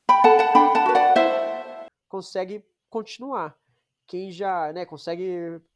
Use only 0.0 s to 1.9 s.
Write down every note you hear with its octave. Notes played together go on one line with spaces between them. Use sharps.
G5 B5
A4 F#5 A5
F#5 A5
D4 G5 B5
F#5 A5
F#4 B4
D5 F#5
E4 C5 E5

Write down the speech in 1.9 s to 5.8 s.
consegue continuar. Quem já, né, consegue